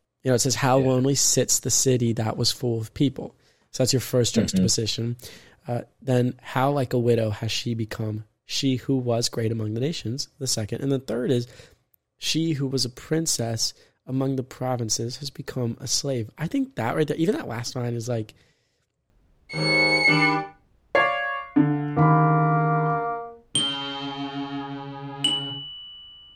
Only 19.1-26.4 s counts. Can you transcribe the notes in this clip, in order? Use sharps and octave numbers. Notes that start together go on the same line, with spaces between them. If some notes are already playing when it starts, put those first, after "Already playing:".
D#2 G#2 C#7
D#3 G3 D4
C#5 D5 F5 C7
D3
D#2 C#3 A#3 B5
C#3 G7
F#7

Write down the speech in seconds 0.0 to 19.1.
You know, it says, How yeah. lonely sits the city that was full of people. So that's your first mm-hmm. juxtaposition. Mm-hmm. Uh, then, how like a widow has she become? She who was great among the nations, the second. And the third is, she who was a princess among the provinces has become a slave. I think that right there, even that last line is like,